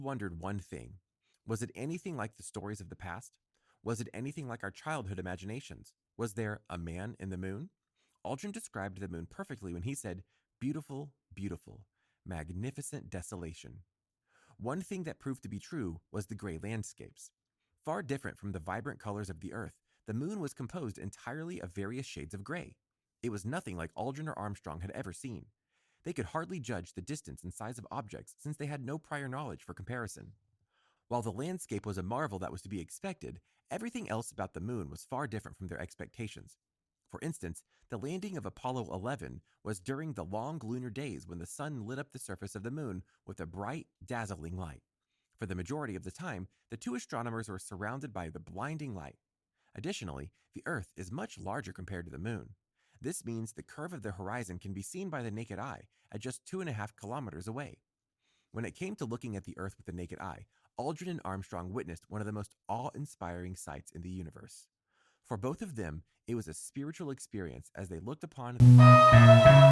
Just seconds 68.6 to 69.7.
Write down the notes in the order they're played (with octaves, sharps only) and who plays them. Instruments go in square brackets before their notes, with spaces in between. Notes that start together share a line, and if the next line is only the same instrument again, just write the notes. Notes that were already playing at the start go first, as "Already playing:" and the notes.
Already playing: [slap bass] B2
[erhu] D#5
[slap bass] A#2 [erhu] E5
[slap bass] C#3